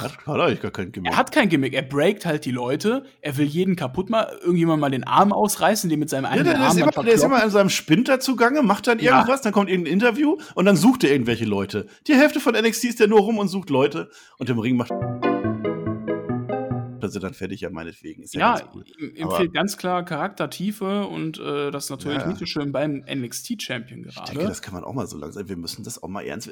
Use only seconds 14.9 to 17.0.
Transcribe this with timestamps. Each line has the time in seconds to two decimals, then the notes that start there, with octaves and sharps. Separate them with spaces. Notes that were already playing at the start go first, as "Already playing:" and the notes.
Already playing: G3 B3 D4 F4
15.02 B2
15.22 G3 B3 D4 F4
15.44 A2
15.64 E3 G#3
15.86 A2
16.08 E3 G#3
16.29 B2
16.49 G#3 C4
16.71 B2